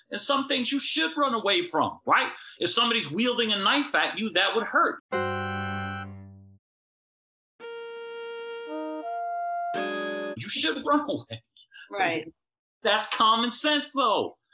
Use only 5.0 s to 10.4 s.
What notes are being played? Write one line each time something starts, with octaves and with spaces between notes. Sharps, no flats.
G2 F#4 C5 G5 E6 F#6
A#4
D#4
F5
F#3 G#3 D4 D#6 G#6